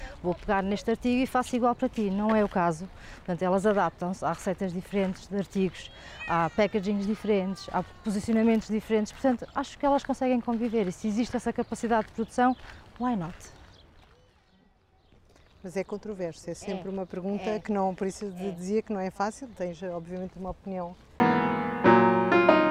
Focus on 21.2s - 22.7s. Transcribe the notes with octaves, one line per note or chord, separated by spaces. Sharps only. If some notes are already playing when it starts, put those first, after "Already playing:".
Already playing: G#2 E3 A#3 B3
A#2 F#3
F4
D#4